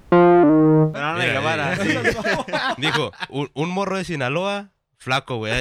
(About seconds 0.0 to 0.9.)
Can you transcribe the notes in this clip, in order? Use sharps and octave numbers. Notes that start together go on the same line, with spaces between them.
F3
D3
D#3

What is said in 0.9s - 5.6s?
Con Ana Mira, Guevara, eh, sí. Dijo, un, un morro de Sinaloa, flaco, güey.